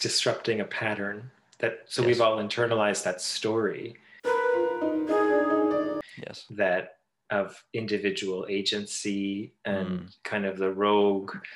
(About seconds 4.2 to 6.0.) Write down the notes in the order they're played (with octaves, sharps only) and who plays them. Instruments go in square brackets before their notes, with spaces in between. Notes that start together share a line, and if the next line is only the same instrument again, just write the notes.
[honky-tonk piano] A#4 [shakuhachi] B4
[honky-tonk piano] F4
D#4
[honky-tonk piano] D#4 [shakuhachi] G#4
[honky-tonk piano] D4
D#4
D5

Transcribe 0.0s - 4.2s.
disrupting a pattern that. So yes. we've all internalized that story.